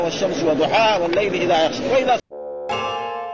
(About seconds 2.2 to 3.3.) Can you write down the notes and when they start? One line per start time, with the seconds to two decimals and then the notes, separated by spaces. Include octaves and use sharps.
2.31 D2
2.69 A#3 A4 C5 D5 G#5 F7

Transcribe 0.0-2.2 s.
والشمس وضحاها والليل إذا يغشى وإذا